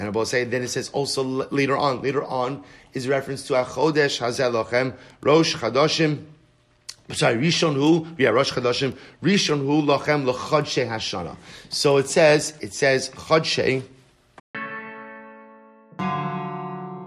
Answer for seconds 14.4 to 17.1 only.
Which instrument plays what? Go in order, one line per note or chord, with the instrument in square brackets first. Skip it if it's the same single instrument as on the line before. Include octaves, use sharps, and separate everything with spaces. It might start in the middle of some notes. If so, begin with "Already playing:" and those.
[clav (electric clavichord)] A3 C#4 A4
[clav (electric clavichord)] D3 F5 G#5 [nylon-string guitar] F3 F#3